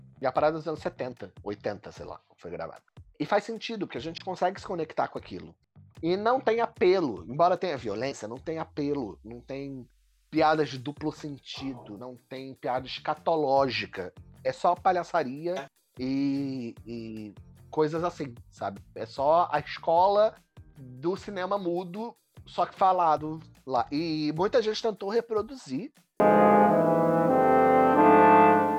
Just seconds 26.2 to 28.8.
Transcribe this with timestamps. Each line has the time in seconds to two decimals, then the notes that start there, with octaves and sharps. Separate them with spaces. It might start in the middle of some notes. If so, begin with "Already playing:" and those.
Already playing: G#1 G2 D3 F3 G#3
26.63 A#1 G#2 E3
27.28 G2 D3 F3 A3 C4
27.93 G#2 F3 A3 D4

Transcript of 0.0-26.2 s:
E a parada dos anos 70, 80, sei lá, foi gravada. E faz sentido, porque a gente consegue se conectar com aquilo. E não tem apelo. Embora tenha violência, não tem apelo. Não tem piadas de duplo sentido. Não tem piada escatológica. É só palhaçaria e, e coisas assim, sabe? É só a escola do cinema mudo, só que falado lá. E muita gente tentou reproduzir